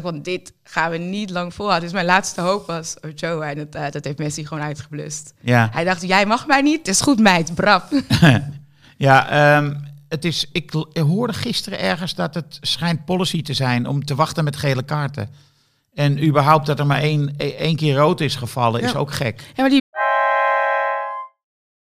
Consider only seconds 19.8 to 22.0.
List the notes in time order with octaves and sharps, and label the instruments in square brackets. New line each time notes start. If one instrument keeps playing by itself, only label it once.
[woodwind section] C#5 D#5 E5 G5 G#5 C6